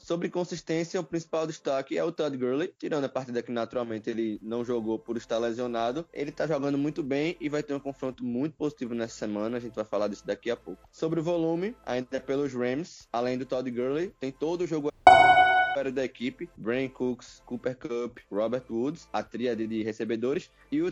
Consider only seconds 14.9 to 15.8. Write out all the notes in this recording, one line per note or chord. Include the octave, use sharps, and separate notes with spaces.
F#5